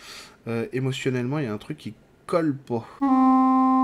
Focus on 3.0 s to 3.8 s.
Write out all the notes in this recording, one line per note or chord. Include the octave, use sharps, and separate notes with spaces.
C#4
C4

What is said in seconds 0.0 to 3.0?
Euh, émotionnellement, il y a un truc qui colle pas.